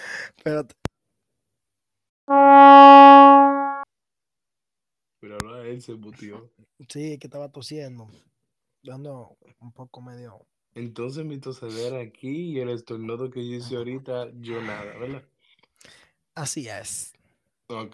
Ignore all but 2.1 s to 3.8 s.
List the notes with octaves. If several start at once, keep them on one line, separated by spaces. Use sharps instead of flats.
C#4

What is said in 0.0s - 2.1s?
Espérate.